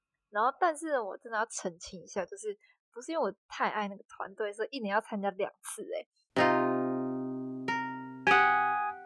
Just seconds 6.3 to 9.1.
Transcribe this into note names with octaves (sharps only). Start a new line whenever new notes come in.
C3 D#4 F4
A#4
G4 F#5 G#5 D#6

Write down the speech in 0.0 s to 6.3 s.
然后但是我真的要澄清一下，就是不是因为我太爱那个团队，所以一年要参加两次，诶